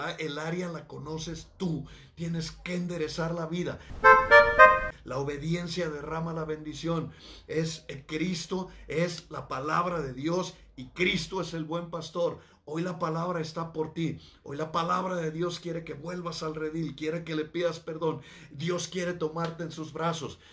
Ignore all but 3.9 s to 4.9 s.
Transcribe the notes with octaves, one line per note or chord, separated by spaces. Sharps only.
A4 C5
A#4 D5
C5 D#5